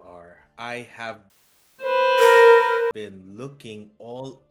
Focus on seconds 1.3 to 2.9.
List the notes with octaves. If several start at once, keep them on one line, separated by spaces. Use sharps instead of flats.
B4 C5
A#4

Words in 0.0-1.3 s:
are. I have